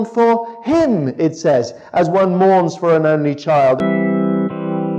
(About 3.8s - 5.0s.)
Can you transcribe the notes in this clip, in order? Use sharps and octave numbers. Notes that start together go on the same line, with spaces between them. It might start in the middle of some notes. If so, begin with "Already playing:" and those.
Already playing: E3 G3 C4 E5
E3 G3 C4